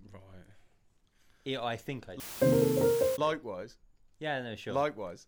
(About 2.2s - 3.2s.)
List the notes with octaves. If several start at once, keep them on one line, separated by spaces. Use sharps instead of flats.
C3 D#3 A#3 C5
A#4
A4
C5
A#4
C5